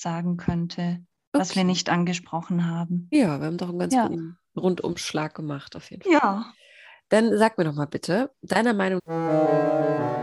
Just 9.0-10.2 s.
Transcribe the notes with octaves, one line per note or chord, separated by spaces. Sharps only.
E3
D#3
D3
D#3
D3
B2